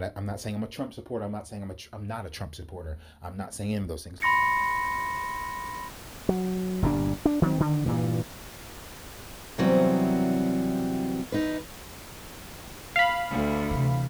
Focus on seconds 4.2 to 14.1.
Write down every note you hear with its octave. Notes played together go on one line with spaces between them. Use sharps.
B5 C6 A#6 C#7
F#3
G1 A#2 G3 D4
D4
D#3 F#3 G3 C4
D3 D#3
G2 A#2 E3
C3 E3 F#3 G3 B3 C4
E2 D#4 B4
F5 B5
D2
C3 E3